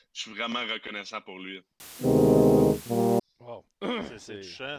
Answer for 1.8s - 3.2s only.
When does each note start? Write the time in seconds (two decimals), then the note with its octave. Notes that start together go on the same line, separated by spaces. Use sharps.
2.02 D2 C3 D#3 G#3 B3
2.88 A#2 G3